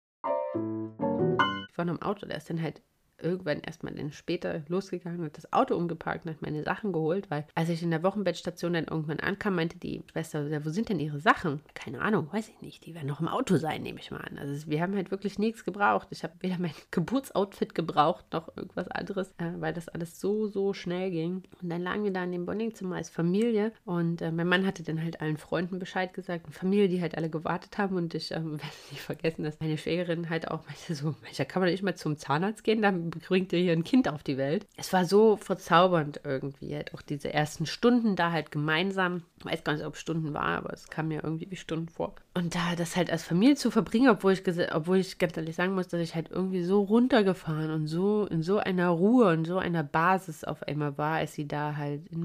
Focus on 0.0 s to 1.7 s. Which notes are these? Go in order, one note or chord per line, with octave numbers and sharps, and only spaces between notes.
C5 D5 E5 A#5 C6
A2
G2 D3 A#3 C#5 A5
D#1 E2 B2 F#4
G2 C6 F6 F#6 F#7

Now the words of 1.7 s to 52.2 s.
Die war noch im Auto. Der ist dann halt irgendwann erstmal dann später losgegangen und das Auto umgeparkt und hat meine Sachen geholt, weil als ich in der Wochenbettstation dann irgendwann ankam, meinte die Schwester, wo sind denn ihre Sachen? Keine Ahnung, weiß ich nicht. Die werden noch im Auto sein, nehme ich mal an. Also wir haben halt wirklich nichts gebraucht. Ich habe weder mein Geburtsoutfit gebraucht noch irgendwas anderes, äh, weil das alles so, so schnell ging. Und dann lagen wir da in dem Bondingzimmer als Familie und äh, mein Mann hatte dann halt allen Freunden Bescheid gesagt, eine Familie, die halt alle gewartet haben und ich äh, werde nicht vergessen, dass meine Schwägerin halt auch meinte so, da kann man nicht mal zum Zahnarzt gehen, dann bringt ihr hier ein Kind auf die Welt. Es war so verzaubernd irgendwie, halt auch diese ersten Stunden da halt gemeinsam. Ich weiß gar nicht, ob es Stunden war, aber es kam mir irgendwie wie Stunden vor. Und da das halt als Familie zu verbringen, obwohl ich, obwohl ich ganz ehrlich sagen muss, dass ich halt irgendwie so runtergefahren und so in so einer Ruhe und so einer Basis auf einmal war, als sie da halt in